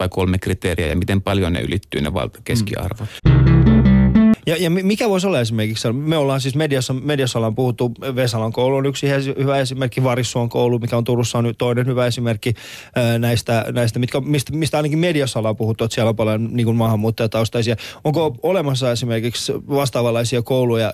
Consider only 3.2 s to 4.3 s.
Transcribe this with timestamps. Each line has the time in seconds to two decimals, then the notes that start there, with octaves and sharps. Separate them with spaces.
3.25 C2 C3 D#3
3.46 E3
3.66 A3
3.85 G3
4.15 A3